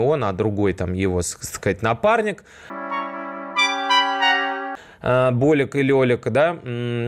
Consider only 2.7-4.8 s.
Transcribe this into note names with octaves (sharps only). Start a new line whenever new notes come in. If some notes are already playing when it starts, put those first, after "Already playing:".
Already playing: G3 C#4 E4
A#5 C#6
C#4 G4 B5 D6
G5 B5
F#5 A#5